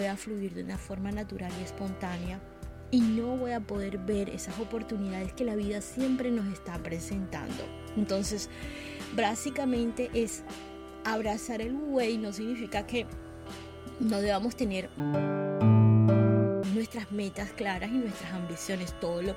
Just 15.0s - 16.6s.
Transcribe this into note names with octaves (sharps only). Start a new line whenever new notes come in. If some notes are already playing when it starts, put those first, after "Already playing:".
Already playing: D3
G3
A2
G3